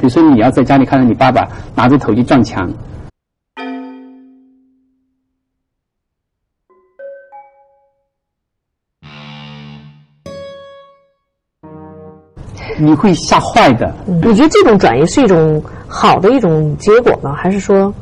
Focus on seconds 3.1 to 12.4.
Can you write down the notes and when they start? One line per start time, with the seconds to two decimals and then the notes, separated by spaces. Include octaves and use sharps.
3.57 C4 G4 A4 B4 F5 F#5
6.70 F#4
6.99 C#5
7.32 G#5
9.03 D2
10.26 C#5
11.63 F#2 D#3 G3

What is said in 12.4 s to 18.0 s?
你会吓坏的。我觉得这种转移是一种好的一种结果呢，还是说？